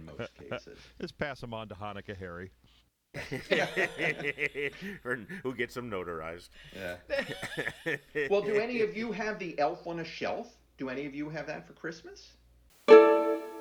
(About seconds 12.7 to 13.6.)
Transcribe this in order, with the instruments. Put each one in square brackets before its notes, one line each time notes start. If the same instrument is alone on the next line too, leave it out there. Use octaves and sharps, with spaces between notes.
[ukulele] E4 A4 D5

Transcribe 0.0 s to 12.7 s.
most cases. let's pass them on to Hanukkah Harry. or who gets them notarized. Yeah. Well, do any of you have the elf on a shelf? Do any of you have that for Christmas?